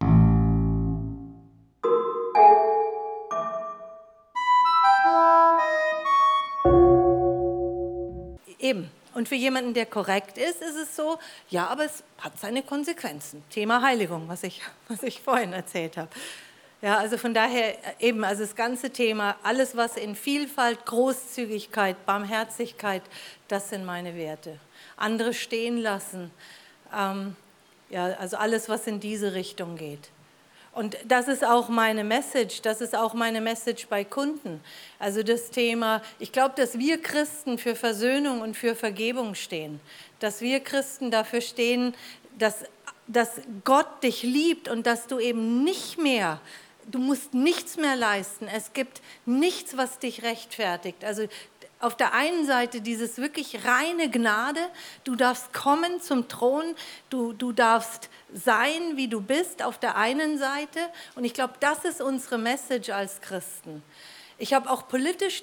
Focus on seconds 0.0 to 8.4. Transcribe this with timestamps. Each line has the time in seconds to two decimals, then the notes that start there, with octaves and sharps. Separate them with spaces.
0.01 A1
1.84 F#4 A#4 C6 D#6
2.35 G#4 A4 E5 F#5 G#5
3.31 E5 D6
4.36 B5
4.65 E6
4.84 G5
5.05 E4
5.58 D#5
6.05 C#6
6.65 C2 F4 C#5 F#5